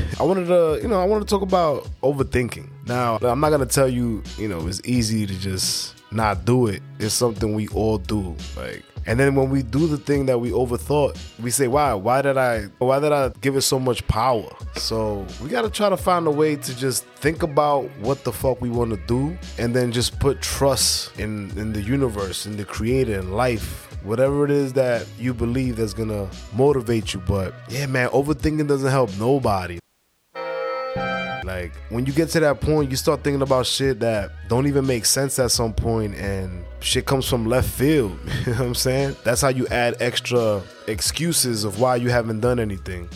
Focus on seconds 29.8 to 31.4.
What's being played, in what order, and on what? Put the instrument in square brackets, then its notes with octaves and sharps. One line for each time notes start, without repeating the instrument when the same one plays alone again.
[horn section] E3 A#4 [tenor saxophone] C4
[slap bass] C3 F#3 [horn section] E5 F5 G5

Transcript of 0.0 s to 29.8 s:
I wanted to, you know, I wanted to talk about overthinking. Now, I'm not gonna tell you, you know, it's easy to just not do it. It's something we all do. Like and then when we do the thing that we overthought, we say, "Wow, why did I? Why did I give it so much power?" So we got to try to find a way to just think about what the fuck we want to do, and then just put trust in in the universe, in the Creator, in life, whatever it is that you believe that's gonna motivate you. But yeah, man, overthinking doesn't help nobody.